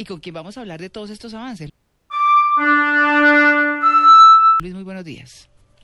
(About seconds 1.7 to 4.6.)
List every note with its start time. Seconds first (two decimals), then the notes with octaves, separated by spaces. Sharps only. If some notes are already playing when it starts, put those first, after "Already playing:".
2.12 D6
2.59 D4
3.83 E6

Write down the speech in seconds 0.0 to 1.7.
con quien vamos a hablar de todos estos avances.